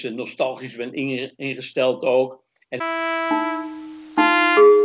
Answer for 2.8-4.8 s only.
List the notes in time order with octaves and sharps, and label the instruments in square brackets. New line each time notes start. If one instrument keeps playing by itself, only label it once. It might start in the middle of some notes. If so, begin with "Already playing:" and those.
Already playing: [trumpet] E4
[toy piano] D#4
[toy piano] D#4 [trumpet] F4
[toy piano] G#4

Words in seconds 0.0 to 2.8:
nostalgisch ben ingesteld ook. En